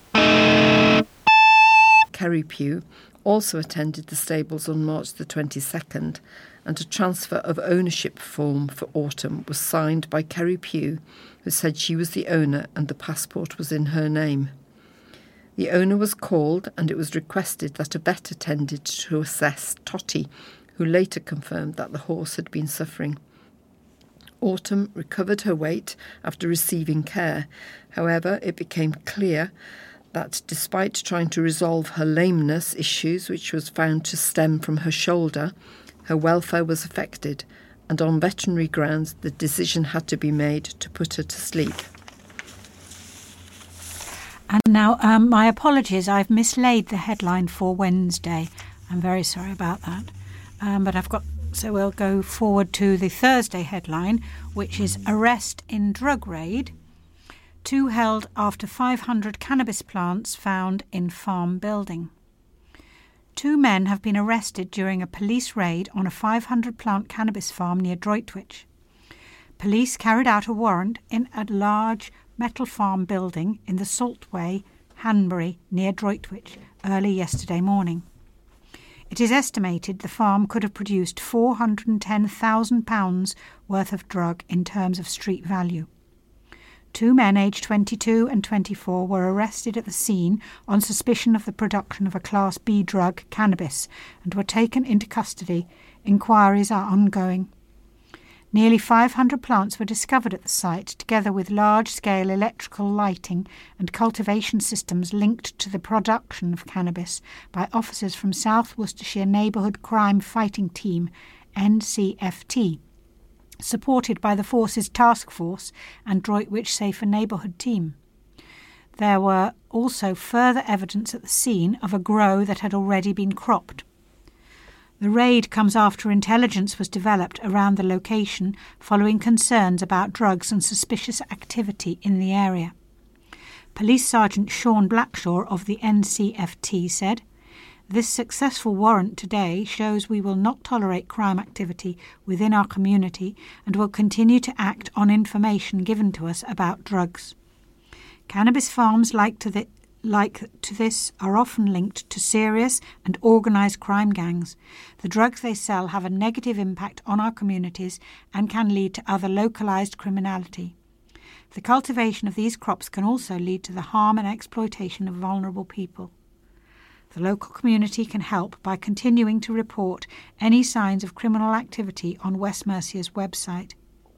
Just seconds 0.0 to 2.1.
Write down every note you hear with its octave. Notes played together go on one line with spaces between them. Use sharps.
A3 D#4
A5